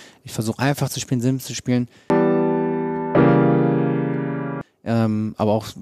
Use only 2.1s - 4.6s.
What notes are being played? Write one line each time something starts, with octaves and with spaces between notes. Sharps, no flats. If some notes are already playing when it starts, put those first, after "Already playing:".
Already playing: E3 G3 B3 A5
C#3 E3 G3 A#3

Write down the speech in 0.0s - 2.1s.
Ich versuche einfach zu spielen, simpel zu spielen,